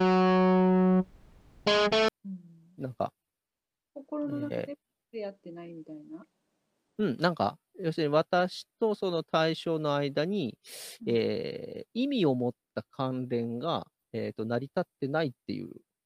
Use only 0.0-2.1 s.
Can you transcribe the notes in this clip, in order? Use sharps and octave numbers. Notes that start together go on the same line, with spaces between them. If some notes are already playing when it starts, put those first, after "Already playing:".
Already playing: F#3
G#3
A3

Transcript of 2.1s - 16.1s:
うん、なんか、心の中でってないみたいな。うん、なんか、要するに私とその対象の間に、うん、えー、意味を持った関連が、えーと、成り立ってないっていう